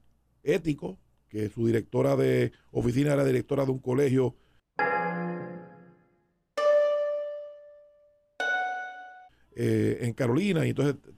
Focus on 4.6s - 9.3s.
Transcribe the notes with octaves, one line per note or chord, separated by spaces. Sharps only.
F3 C4 D4 G#4 B4 G#5
D5
F#5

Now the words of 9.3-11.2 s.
eh, en Carolina y entonces